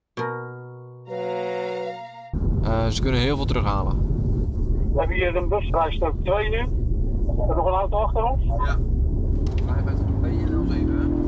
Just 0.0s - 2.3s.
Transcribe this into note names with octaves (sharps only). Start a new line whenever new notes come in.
B2 A#4
F#3 A#3 B4 F5 A#5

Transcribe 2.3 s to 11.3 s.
ze kunnen heel veel terughalen. We hebben hier een busrijstok 2 nu. Er nog een auto achter ons? Ja.